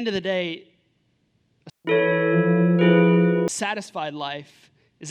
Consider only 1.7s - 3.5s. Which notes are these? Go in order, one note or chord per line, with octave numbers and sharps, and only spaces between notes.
E3 E4 A4 C#5
F3
F3 E4 G#4 B4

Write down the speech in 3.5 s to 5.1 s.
satisfied life is